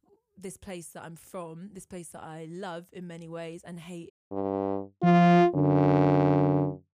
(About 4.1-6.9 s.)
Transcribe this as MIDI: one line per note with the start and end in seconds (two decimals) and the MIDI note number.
4.32 4.81 43
5.03 5.40 53
5.03 5.46 65
5.55 6.73 42
5.55 6.70 50